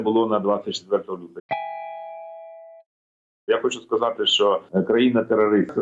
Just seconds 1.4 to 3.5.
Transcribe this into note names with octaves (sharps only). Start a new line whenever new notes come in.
E5 G5 G#5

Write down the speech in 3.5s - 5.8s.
Я хочу сказати, що країна терористка